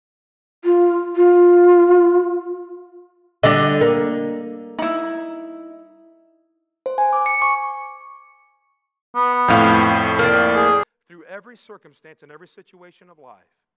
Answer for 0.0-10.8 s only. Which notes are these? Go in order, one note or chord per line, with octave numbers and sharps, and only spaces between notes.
F4
F4
D3 G3 D4 D5 D#5
A#3
D#4 E4
C5
G#5
D6
C#7
C#6
B3
F2 A2 F5 G5
A#3 D5
G#4